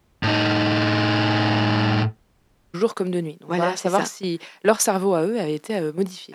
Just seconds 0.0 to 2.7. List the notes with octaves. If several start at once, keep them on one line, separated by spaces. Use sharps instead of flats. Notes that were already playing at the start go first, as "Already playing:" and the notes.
A2 D#4